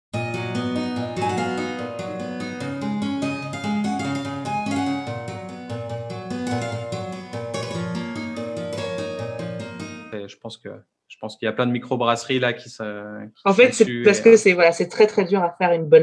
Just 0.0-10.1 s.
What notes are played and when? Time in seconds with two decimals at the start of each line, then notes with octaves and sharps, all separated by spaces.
0.13 A#2 D#5
0.34 F#3
0.55 B3
0.76 D#4
0.96 A#2
1.16 F#3 G#5
1.29 F#5
1.37 B3 F5
1.57 D#4
1.79 A#2
1.99 F#3
2.20 B3
2.40 D#4
2.60 C#3
2.81 G#3
3.02 C#4
3.22 C#3 D#5
3.42 C#3
3.53 F5
3.64 G#3
3.84 C#4 F#5
3.99 F5
4.04 C#3
4.15 F5
4.25 C#3
4.45 G#3 G#5
4.66 C#4 F5
4.76 F#5
4.86 C#3
5.07 A#2
5.28 F#3
5.49 B3
5.70 A#2
5.89 A#2
6.10 F#3
6.30 B3
6.47 A#2 F#5
6.61 F5
6.72 A#2
6.92 F#3
7.12 B3
7.33 A#2
7.54 A#2 C#5
7.63 B4
7.71 F3 C#5
7.95 A#3
8.16 D#4
8.36 A#2
8.57 F3
8.73 B4
8.77 A#3 C#5
8.98 D#4
9.19 A#2
9.39 F3
9.60 A#3
9.80 D#4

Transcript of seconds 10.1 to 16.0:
Et je pense que pense qu'il y a plein de microbrasseries là qui se. en fait, c'est parce que c'est voilà, c'est très très dur à faire une bonne